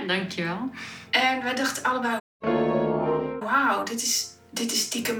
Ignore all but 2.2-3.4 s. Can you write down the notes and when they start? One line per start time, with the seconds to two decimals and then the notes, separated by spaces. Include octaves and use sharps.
2.43 D2 D#3 A3 A#3 F4 C#5
2.99 C4 A#4